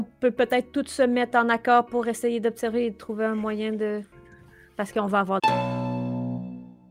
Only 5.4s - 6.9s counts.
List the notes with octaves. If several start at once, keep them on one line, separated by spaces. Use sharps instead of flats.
B1 A5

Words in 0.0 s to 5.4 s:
peut peut-être tous se mettre en accord pour essayer d'observer et de trouver un moyen de. Parce qu'on va avoir